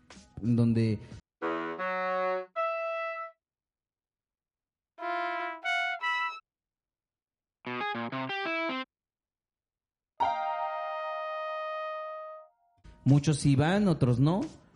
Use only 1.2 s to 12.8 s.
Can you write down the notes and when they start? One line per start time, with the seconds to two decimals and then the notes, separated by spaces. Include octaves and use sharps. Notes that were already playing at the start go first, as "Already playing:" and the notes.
1.41 E2
1.79 F#3
2.56 E5
5.00 E4 F4
5.64 F5 F#5
6.02 B5 E6
7.67 B2
7.81 G#4
7.95 A#2
8.12 C3
8.29 G4
8.45 E4
8.69 C4
10.20 D#5 F5 G5 A#5